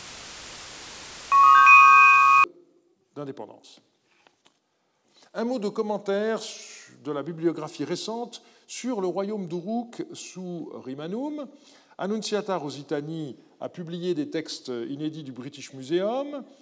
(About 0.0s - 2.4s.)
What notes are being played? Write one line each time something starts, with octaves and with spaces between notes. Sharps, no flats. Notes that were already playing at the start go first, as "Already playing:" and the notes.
C#6
D#6
G6
D#7